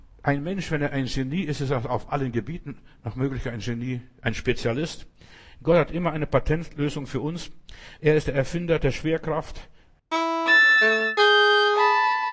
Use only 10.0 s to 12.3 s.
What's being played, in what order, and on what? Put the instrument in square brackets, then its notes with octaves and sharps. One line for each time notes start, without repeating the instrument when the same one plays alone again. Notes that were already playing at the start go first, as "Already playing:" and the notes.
[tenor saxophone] E4
[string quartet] E6 A6
[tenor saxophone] A3
[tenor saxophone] G#4 [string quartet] G6
[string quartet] A5 B5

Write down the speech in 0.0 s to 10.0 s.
ein Mensch, wenn er ein Genie ist, ist er auf allen Gebieten nach Möglichkeit ein Genie, ein Spezialist. Gott hat immer eine Patentlösung für uns. Er ist der Erfinder der Schwerkraft